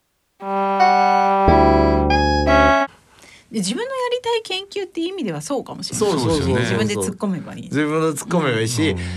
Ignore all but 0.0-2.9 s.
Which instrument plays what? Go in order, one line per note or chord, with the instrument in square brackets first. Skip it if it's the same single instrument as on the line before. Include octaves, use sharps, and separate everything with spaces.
[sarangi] G3
[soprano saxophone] F#5
[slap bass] D2 [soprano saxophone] E4
[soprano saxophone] G#5
[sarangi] C#4 [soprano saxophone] E5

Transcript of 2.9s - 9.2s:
で自分のやりたい研究っていう意味ではそうかもしれない。そうそうそう、自分で突っ込めばいい。自分で突っ込めばいいし、うん、